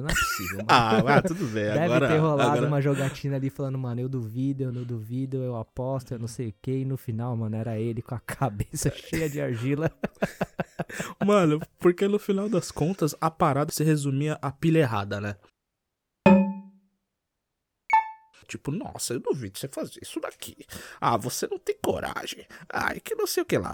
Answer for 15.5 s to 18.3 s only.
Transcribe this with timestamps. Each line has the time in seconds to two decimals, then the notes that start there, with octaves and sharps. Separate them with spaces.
16.26 F#3 G3 A5 D#7
17.90 A5 C#7